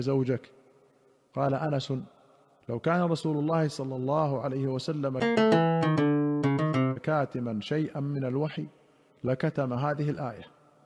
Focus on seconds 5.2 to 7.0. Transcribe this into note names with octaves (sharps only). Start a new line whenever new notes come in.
A#3
A3
E3
D#3
D3
C#3
D#3
C3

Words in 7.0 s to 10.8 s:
كاتما شيئا من الوحي لكتم هذه الآية.